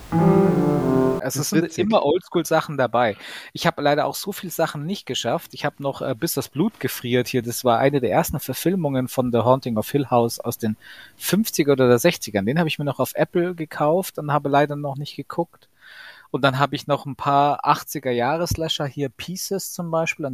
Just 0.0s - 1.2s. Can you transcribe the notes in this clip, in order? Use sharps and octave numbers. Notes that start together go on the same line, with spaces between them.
E3
F3 G3
D3
C3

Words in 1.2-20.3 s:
Also es sind witzig. immer Oldschool-Sachen dabei. Ich habe leider auch so viele Sachen nicht geschafft. Ich habe noch äh, bis das Blut gefriert hier. Das war eine der ersten Verfilmungen von The Haunting of Hill House aus den 50er oder der 60ern. Den habe ich mir noch auf Apple gekauft und habe leider noch nicht geguckt. Und dann habe ich noch ein paar 80er Jahre Slasher hier, Pieces zum Beispiel an